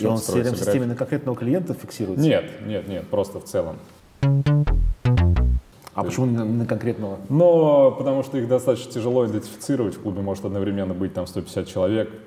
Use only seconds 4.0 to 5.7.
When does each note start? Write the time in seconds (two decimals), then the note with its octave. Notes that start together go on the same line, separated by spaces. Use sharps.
4.23 C#3
4.46 D3
4.67 E1
5.05 B2
5.17 F2
5.36 B1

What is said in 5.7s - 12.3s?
А То почему на, на конкретного? Но потому что их достаточно тяжело идентифицировать. В клубе может одновременно быть там 150 человек.